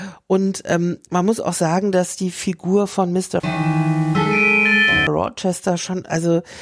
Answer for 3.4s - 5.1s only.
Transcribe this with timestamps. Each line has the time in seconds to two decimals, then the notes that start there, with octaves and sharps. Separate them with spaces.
3.43 D#3 E3
4.15 G#3 A4 E6 B6
4.31 B6 D7 D#7
4.65 A6 G7
4.88 D2 D#4